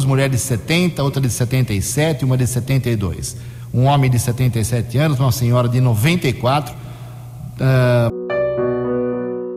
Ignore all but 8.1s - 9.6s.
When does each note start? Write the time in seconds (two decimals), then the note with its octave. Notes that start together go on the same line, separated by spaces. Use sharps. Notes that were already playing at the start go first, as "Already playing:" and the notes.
Already playing: F#3 B3
8.30 C2 D5
8.57 B2
8.84 B3
9.12 F#3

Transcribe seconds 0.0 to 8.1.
mulher de 70, outra de 77, uma de 72. Um homem de 77 anos, uma senhora de 94, uh,